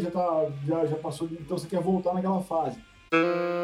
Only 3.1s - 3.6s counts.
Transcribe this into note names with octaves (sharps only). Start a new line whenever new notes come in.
E3
F3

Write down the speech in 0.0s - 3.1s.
já, tá, já, já passou, então você quer voltar naquela fase.